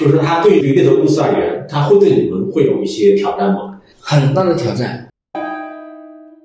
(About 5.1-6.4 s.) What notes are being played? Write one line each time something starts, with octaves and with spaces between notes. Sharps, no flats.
D#4 E4 G5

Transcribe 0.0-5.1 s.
就是它对于猎头公司而言，它会对你们会有一些挑战吗？很大的挑战。